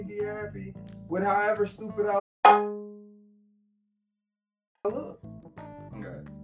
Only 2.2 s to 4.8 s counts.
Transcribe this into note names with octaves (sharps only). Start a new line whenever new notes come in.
G#3 G#5